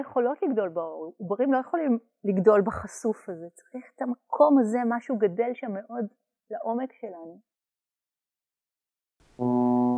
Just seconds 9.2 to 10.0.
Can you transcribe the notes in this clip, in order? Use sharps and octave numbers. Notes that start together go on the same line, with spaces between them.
B2